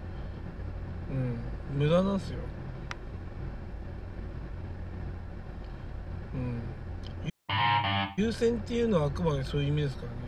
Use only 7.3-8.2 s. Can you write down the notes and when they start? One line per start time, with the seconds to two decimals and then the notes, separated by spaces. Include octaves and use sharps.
7.49 G2
7.57 G#2
7.84 G2